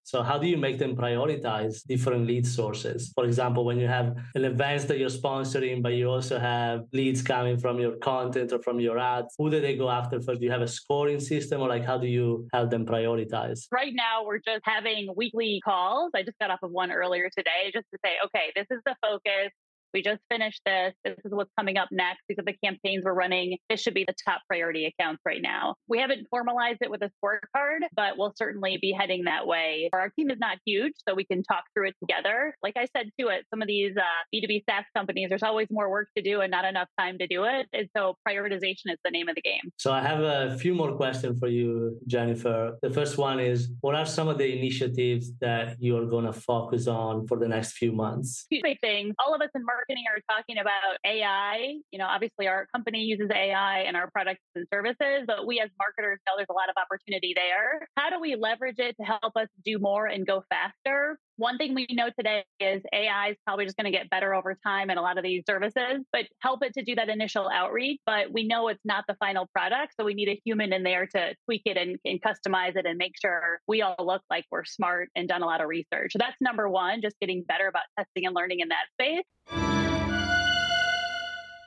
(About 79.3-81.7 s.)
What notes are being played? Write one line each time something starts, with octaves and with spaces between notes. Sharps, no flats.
C#2 F#2 D4 E4 D6
F5 F#6